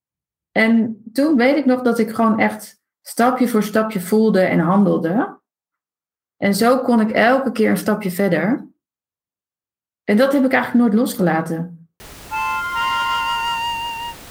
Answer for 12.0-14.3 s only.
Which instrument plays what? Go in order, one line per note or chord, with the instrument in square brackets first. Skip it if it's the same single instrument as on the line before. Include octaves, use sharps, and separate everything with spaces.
[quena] A5 [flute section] C6 F6
[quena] A#5